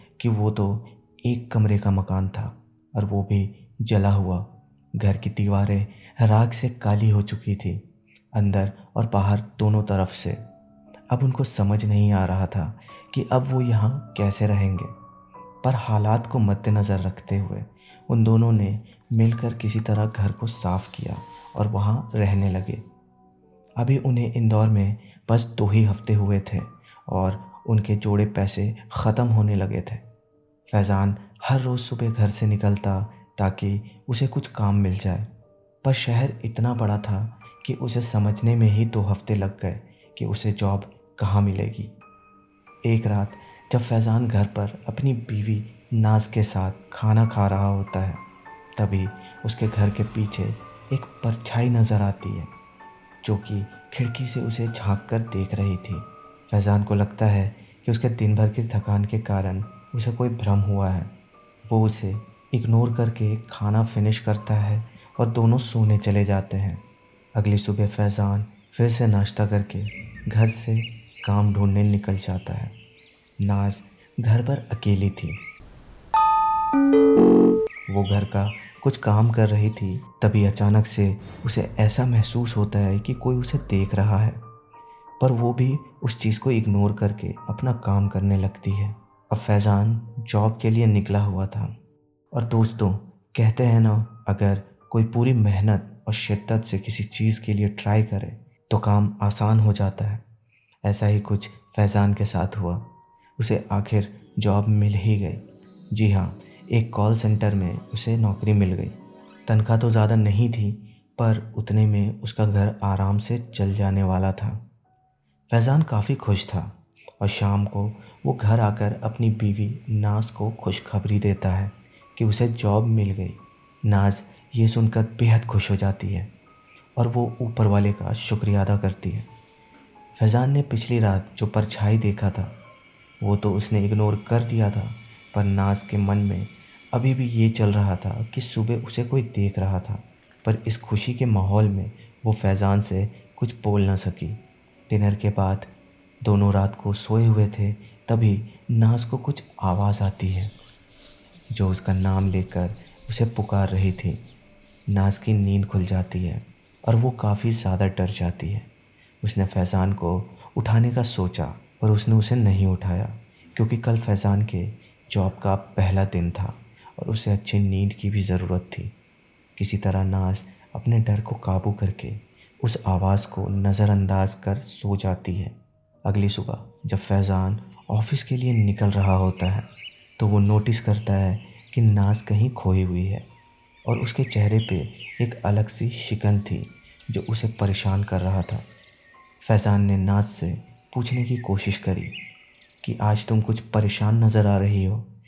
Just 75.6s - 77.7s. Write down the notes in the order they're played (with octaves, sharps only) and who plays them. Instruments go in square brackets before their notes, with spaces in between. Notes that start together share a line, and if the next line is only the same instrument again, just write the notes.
[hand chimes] A5 D#6
C#4
A4
[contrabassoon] F#1